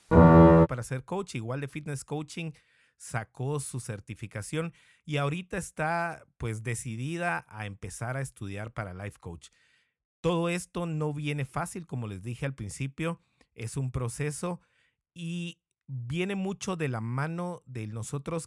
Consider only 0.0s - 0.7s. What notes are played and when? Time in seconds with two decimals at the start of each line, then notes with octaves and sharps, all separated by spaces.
0.11 E2